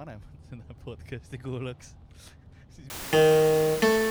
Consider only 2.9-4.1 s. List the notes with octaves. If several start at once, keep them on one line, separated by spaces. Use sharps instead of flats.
D#3
A3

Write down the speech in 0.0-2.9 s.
vanemad seda podcast'i kuulaks, siis